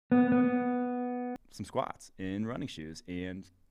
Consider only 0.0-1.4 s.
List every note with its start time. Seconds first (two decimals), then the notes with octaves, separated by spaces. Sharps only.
0.12 B3
0.32 B3